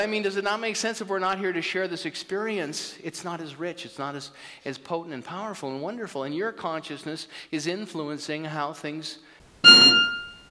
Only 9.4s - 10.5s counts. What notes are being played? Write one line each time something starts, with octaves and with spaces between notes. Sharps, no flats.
F6